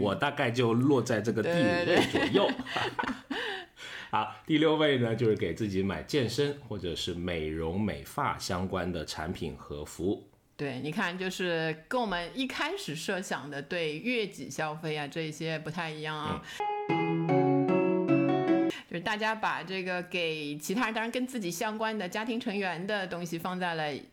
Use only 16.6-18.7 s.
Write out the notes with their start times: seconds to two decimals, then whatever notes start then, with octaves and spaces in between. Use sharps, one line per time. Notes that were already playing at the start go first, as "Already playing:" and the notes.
Already playing: G#4
16.89 E3 G#4
17.29 C#3 F#4
17.68 F#3 E4
18.08 C#3 E4
18.29 F#4
18.48 F#3 E4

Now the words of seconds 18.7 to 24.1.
就是大家把这个给其他人，当然跟自己相关的家庭成员的东西放在了